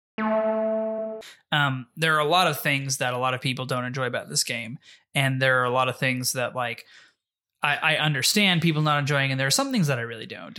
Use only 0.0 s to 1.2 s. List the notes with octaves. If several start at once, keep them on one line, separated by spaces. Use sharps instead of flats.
A3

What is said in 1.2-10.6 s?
um, there are a lot of things that a lot of people don't enjoy about this game, and there are a lot of things that like I, I understand people not enjoying, and there are some things that I really don't.